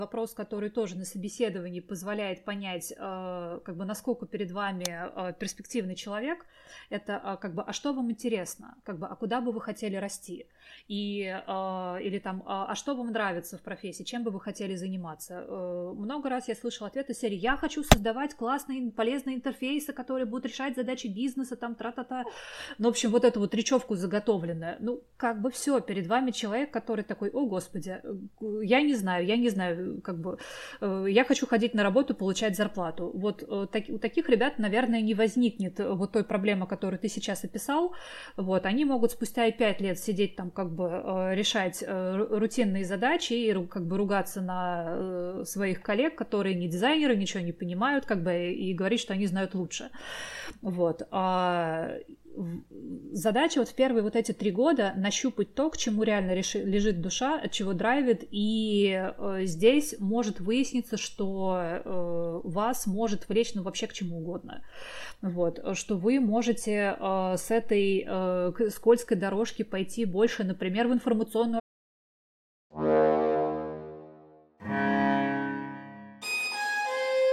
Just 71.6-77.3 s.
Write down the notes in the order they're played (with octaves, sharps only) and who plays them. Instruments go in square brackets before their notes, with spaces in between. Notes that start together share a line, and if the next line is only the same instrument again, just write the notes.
[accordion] D#2
[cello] G#2 C#3
[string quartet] D#6
G#5
C5